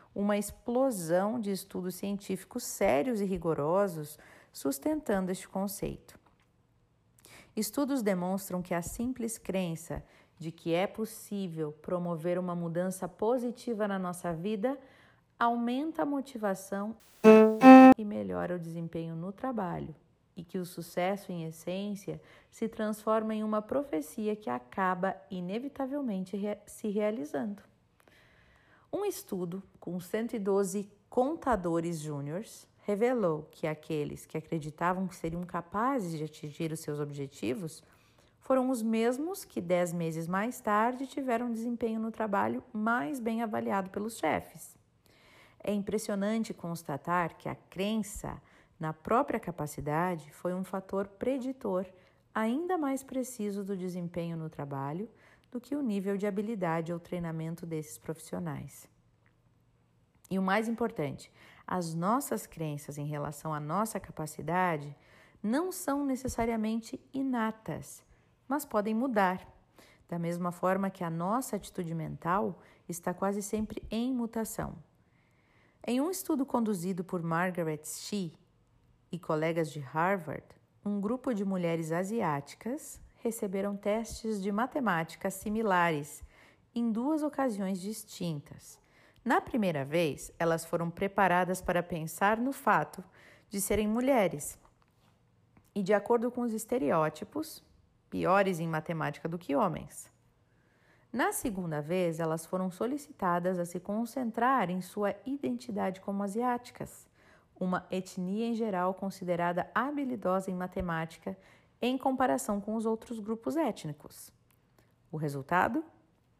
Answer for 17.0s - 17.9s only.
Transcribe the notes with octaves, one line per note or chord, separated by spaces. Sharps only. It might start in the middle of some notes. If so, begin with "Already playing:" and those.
A3
C4